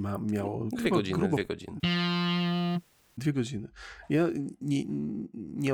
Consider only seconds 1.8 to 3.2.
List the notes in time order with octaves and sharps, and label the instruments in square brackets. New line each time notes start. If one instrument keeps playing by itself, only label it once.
[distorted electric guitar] F3